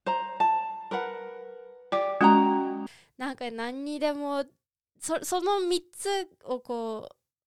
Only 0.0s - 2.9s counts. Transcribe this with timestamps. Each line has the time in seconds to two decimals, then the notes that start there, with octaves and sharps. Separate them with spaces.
0.06 C5 A#5
0.40 A5
0.91 A#4 B4 F#5
1.92 G4 D5 D6
2.21 G#3 C#4 F#4 G5 A#5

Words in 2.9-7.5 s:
なんか何にでも その3つをこ